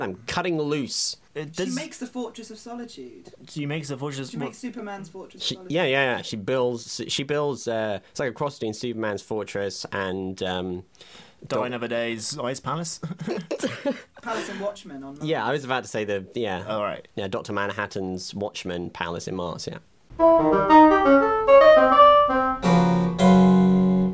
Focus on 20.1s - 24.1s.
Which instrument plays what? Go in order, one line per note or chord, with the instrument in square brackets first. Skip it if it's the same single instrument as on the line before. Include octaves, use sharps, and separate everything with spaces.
[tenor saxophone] E4
D#3
G3
D#4
G4
C#4
A4
C#5
D#5
C4
D5
C4
[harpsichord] C#3 F3 A#3 F#4 A#4 B4
F#2 C#3 B4 F5 F#5 C6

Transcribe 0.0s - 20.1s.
I'm cutting loose. It She makes the Fortress of Solitude. she makes a fortress. She makes Superman's Fortress She, of Solitude. yeah, yeah, yeah. She builds. She builds. Uh, it's like a cross between Superman's fortress and. Um, Die Another Day's Ice Palace. Palace and Watchmen on Mars. yeah, I was about to say the. Yeah. All right. Yeah, Doctor Manhattan's Watchman Palace in Mars. Yeah.